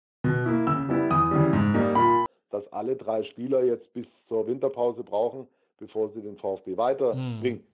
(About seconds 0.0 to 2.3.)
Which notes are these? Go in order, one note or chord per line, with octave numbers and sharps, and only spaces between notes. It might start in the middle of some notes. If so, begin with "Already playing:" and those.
B2
A#3 E4
C#3 E6
G3 B3 E4
E2 D#6
C#3 E3 G3
G#2
G3 A#3 D#4
A#2 B5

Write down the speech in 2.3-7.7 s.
dass alle drei Spieler jetzt bis zur Winterpause brauchen, bevor sie den VfB weiterbringen.